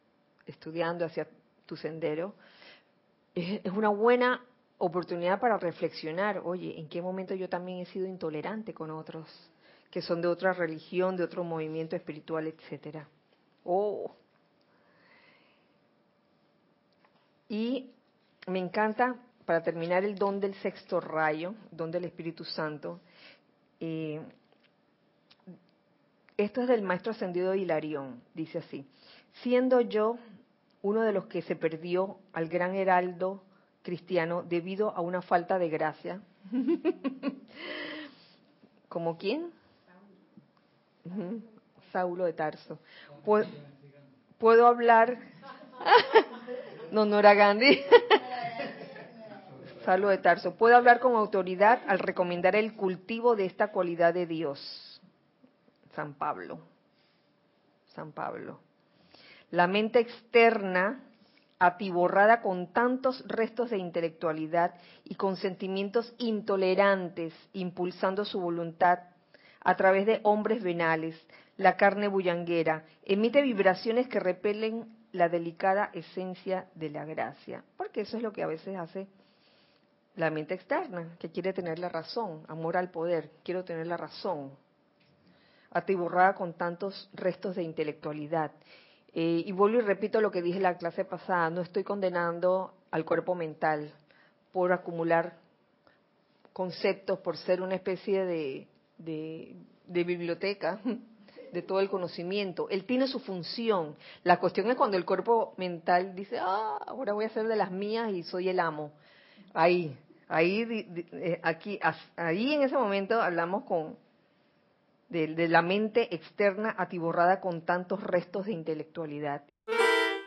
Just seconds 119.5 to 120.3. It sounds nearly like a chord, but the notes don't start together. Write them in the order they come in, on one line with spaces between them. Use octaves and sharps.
A4 A#4 E4 G4